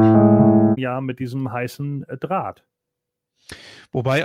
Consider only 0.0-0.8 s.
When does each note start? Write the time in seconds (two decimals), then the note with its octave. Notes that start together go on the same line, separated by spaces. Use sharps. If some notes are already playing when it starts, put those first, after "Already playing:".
Already playing: A2
0.14 G#3
0.39 A2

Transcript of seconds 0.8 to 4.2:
ja mit diesem heißen Draht. Wobei